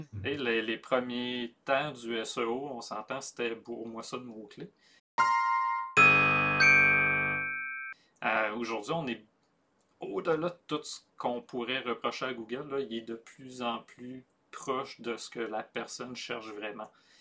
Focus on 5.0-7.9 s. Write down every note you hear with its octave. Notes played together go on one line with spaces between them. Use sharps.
A#5 C6 F6
G1 G#4 E6 G#6 D#7
G6 C#7 D7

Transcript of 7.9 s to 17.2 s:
Euh, aujourd'hui, on est au-delà de tout ce qu'on pourrait reprocher à Google, là, il est de plus en plus proche de ce que la personne cherche vraiment.